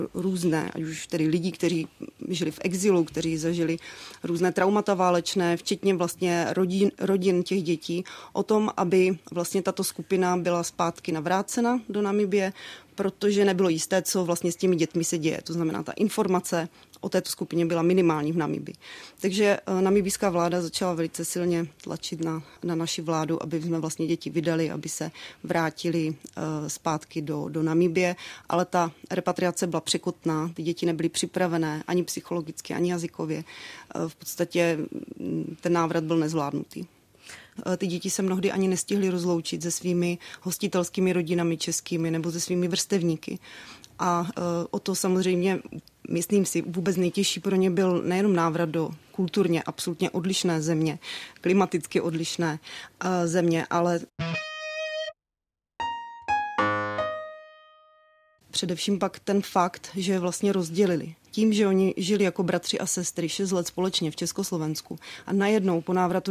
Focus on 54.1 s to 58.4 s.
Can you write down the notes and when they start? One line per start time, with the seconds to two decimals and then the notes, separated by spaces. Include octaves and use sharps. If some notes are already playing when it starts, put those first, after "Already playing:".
54.21 E3
54.35 D#5
55.80 A#5
56.28 G#5
56.58 G#2
56.98 D#5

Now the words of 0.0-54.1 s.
různé, ať už tedy lidí, kteří žili v exilu, kteří zažili různé traumata válečné, včetně vlastně rodin, rodin těch dětí, o tom, aby vlastně tato skupina byla zpátky navrácena do Namibie, protože nebylo jisté, co vlastně s těmi dětmi se děje. To znamená, ta informace o této skupině byla minimální v Namibii. Takže eh, namibijská vláda začala velice silně tlačit na, na naši vládu, aby jsme vlastně děti vydali, aby se vrátili uh, zpátky do, do Namibie, ale ta repatriace byla překotná, ty děti nebyly připravené ani psychologicky, ani jazykově. Uh, v podstatě mm, ten návrat byl nezvládnutý. Ty děti se mnohdy ani nestihly rozloučit se svými hostitelskými rodinami českými nebo se svými vrstevníky. A o to samozřejmě myslím si, vůbec nejtěžší pro ně byl nejenom návrat do kulturně absolutně odlišné země, klimaticky odlišné eh, země, ale